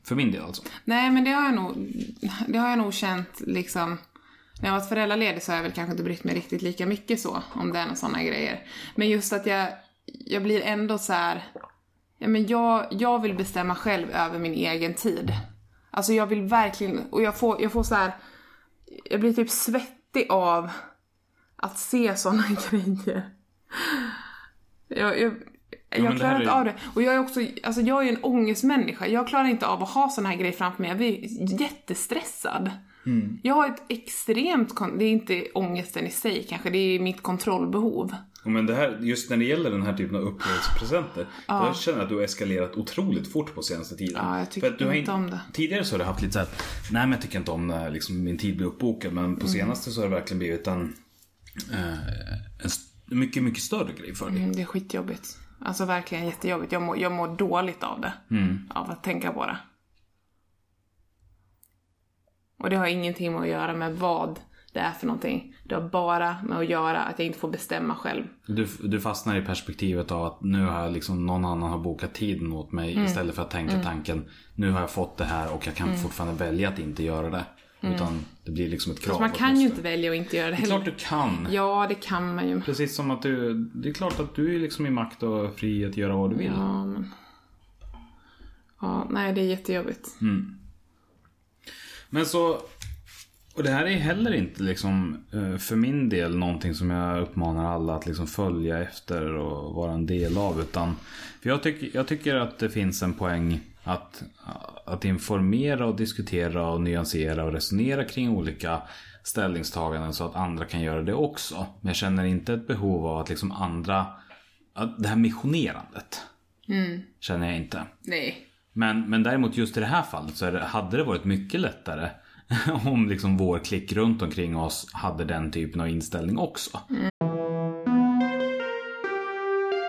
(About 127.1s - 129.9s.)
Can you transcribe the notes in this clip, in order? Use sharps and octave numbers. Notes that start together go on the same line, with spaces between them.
E3
B3
C5
C5
A#4
G4
F5